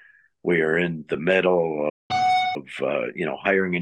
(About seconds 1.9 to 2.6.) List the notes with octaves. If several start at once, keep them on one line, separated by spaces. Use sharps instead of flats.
F#5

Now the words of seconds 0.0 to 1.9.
we are in the middle